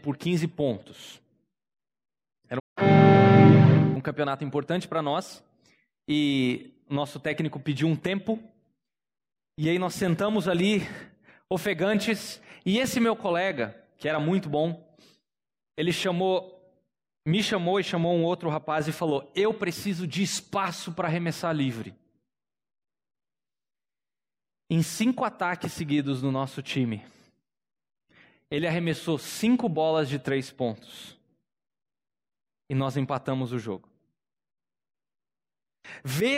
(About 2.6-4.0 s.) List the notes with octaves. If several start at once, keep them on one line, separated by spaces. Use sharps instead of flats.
A2 C3 D#3 G3